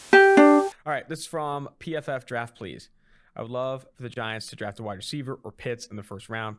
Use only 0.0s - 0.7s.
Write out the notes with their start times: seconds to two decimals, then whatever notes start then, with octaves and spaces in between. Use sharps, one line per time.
0.13 G4
0.37 D4